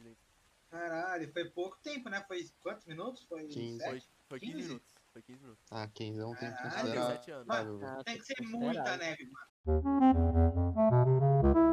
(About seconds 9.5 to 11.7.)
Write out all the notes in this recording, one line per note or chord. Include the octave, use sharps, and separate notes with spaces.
D#2
C#4
C4
E2
E2
F2
A3
B2
C3
C#3
C#2
E4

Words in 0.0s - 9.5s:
dentro. Caralho, foi pouco tempo, né? Foi quantos minutos? Foi 15. sete? Foi, foi 15 15? minutos. Foi 15 minutos. Ah, 15 é um tempo considerável. 7 anos. Mano, velho. Ah, Tem que ser muita neve, mano.